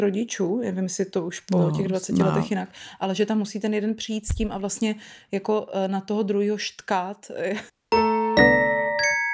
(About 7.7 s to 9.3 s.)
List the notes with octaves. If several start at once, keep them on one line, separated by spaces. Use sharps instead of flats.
A3 A4 A#5
C2 D3 B3 D5 A#6 B6
G#6 C#7